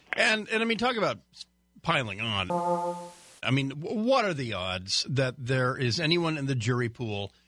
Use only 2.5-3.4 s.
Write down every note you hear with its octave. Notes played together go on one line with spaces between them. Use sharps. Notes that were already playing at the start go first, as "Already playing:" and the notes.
Already playing: F3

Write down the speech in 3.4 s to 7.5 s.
I mean, what are the odds that there is anyone in the jury pool,